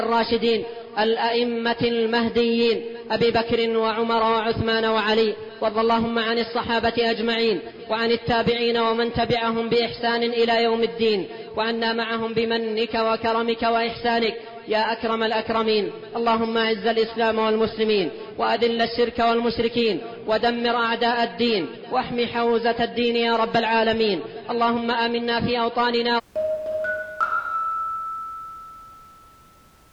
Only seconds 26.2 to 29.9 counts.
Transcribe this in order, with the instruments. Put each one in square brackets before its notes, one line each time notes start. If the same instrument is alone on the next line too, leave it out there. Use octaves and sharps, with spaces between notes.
[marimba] D#5
D#5
F#6
[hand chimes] E6 F6